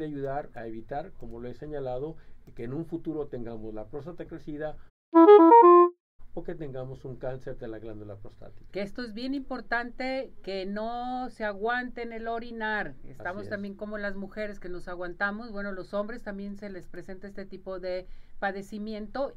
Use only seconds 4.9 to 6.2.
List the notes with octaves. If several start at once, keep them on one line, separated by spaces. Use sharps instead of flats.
E4
G#4
E4
A#4
F4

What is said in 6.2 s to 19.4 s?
o que tengamos un cáncer de la glándula prostática. Que esto es bien importante, que no se aguanten el orinar. Estamos también como las mujeres que nos aguantamos, bueno, los hombres también se les presenta este tipo de padecimiento